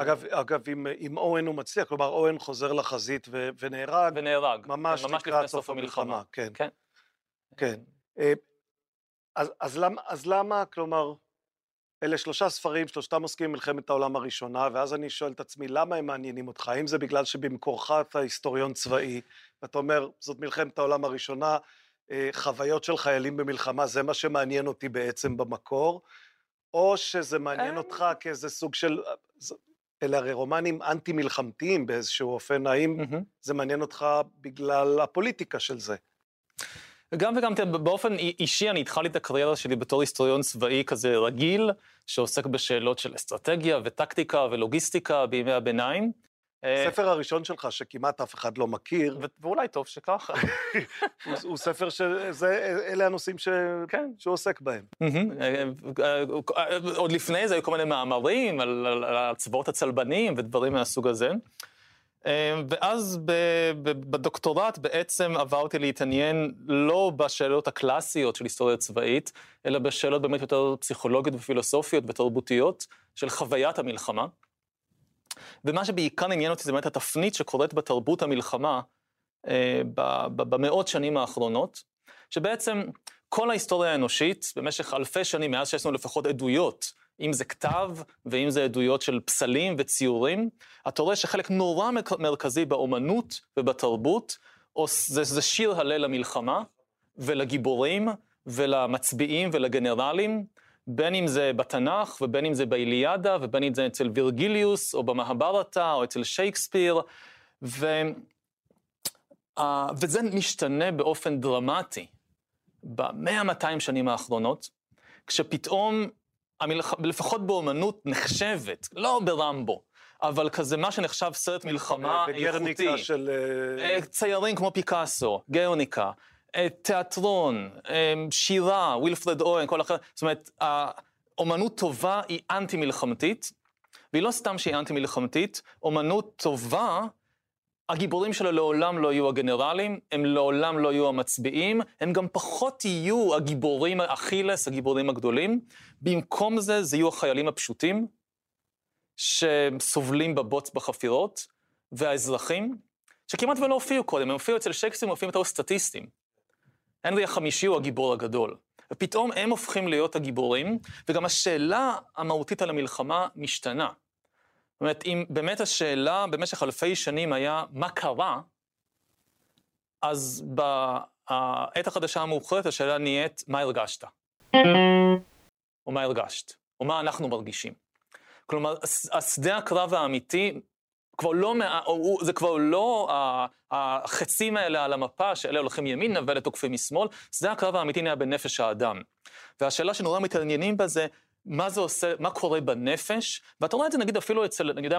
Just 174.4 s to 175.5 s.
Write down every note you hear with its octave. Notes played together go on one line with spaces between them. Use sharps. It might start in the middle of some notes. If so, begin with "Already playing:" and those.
C4
F3
F#3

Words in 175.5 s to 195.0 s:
או מה הרגשת, או מה אנחנו מרגישים. כלומר, השדה הקרב האמיתי כבר לא, זה כבר לא החצים האלה על המפה, שאלה הולכים ימינה ואלה תוקפים משמאל, זה הקרב האמיתי נהיה בנפש האדם. והשאלה שנורא מתעניינים בה זה, מה זה עושה, מה קורה בנפש, ואתה רואה את זה נגיד אפילו אצל, אני יודע